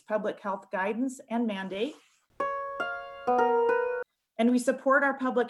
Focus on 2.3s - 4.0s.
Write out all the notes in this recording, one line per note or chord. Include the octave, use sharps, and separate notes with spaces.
C#5
F5
B3
A#4
B4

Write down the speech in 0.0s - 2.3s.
public health guidance and mandate.